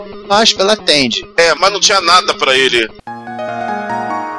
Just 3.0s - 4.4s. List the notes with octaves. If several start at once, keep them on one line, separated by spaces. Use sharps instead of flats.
A#2 G#5
A#2 F#5
D#5
A#2 F5
F#5
G#3 G#5
A#2 A#5
D#4 C#6